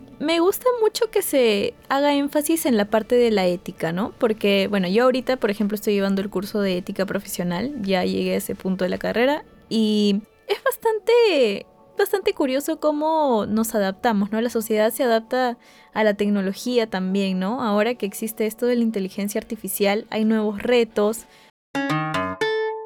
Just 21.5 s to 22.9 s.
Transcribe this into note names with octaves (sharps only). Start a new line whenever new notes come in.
C#4
D#3
F#2
A4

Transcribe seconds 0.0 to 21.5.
me gusta mucho que se haga énfasis en la parte de la ética, ¿no? Porque, bueno, yo ahorita, por ejemplo, estoy llevando el curso de ética profesional, ya llegué a ese punto de la carrera y es bastante, bastante curioso cómo nos adaptamos, ¿no? La sociedad se adapta a la tecnología también, ¿no? Ahora que existe esto de la inteligencia artificial, hay nuevos retos,